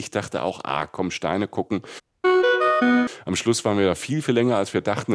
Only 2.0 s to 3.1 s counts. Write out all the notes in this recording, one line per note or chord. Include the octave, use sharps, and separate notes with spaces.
F#4
B4
D#5
B3